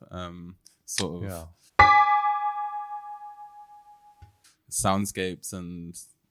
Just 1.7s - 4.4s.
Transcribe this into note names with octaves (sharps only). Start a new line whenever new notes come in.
G#5 D6 B6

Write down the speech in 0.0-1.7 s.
Um, sort of Yeah.